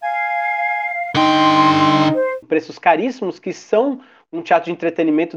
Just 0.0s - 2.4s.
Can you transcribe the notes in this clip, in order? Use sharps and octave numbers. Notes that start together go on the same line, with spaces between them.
F5 G#5
D3 D#4 G5 C6
C5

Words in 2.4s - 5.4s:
preços caríssimos, que são um teatro de entretenimento